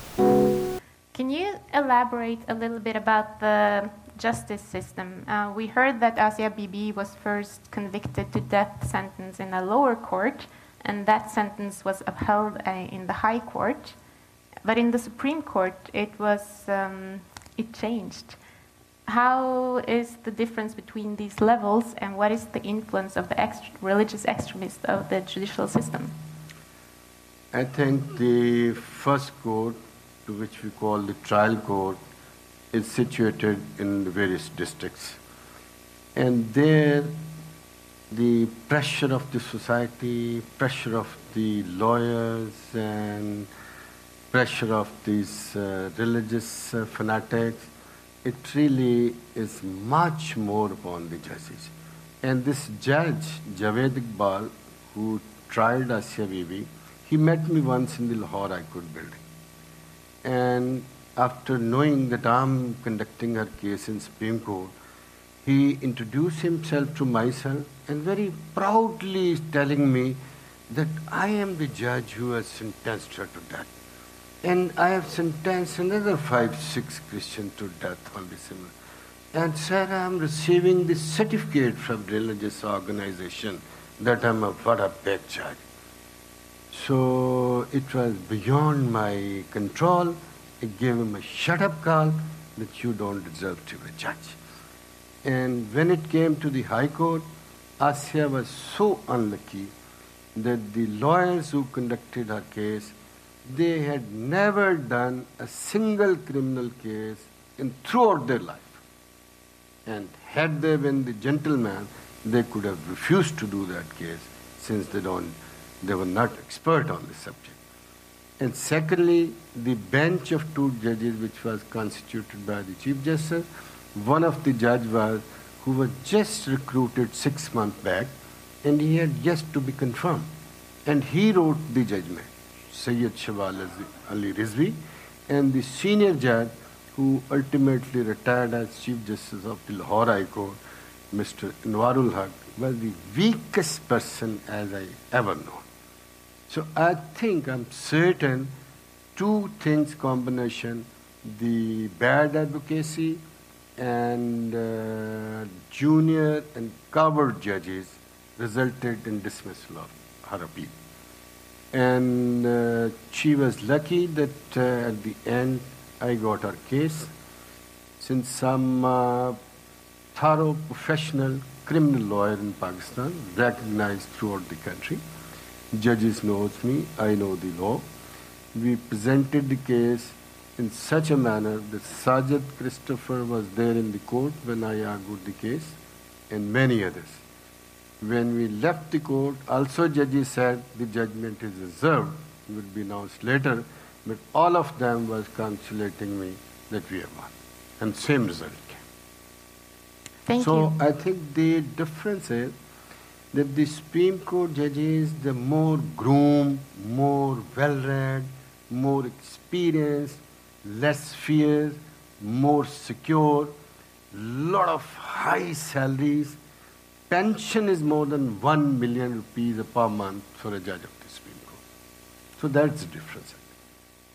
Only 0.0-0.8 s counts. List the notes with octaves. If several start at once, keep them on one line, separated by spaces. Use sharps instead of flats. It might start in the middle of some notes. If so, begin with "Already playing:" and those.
C#3 G#3 B3 F#4